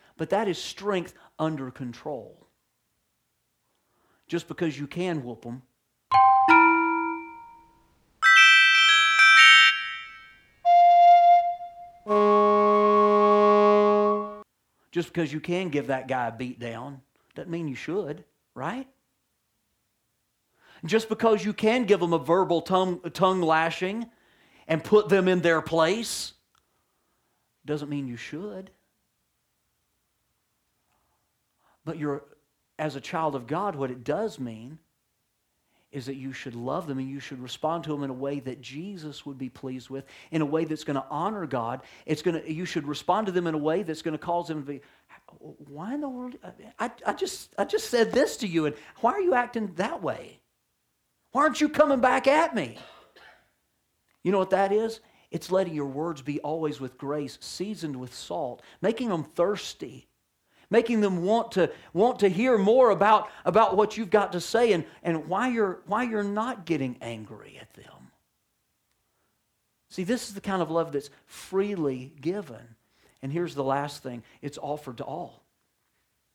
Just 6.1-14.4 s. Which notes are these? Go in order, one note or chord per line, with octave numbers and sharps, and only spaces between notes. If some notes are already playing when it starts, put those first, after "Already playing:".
G5 C6
E4 A#5 B5 F6 D7
E6 G6 B6
D7 E7 G7
D7 G7
G#6
E6 G6 D7
E6 A#6 C#7 F7 G7
F5
G#3 C#6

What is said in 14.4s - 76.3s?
just because you can give that guy a beat down, doesn't mean you should, right? Just because you can give them a verbal tongue, tongue lashing and put them in their place doesn't mean you should. But you're, as a child of God, what it does mean is that you should love them and you should respond to them in a way that Jesus would be pleased with, in a way that's going to honor God. It's going to, you should respond to them in a way that's going to cause them to be, why in the world? I, I, just, I just said this to you, and why are you acting that way? Why aren't you coming back at me? You know what that is? It's letting your words be always with grace, seasoned with salt, making them thirsty, making them want to, want to hear more about, about what you've got to say and, and why, you're, why you're not getting angry at them. See, this is the kind of love that's freely given. And here's the last thing it's offered to all.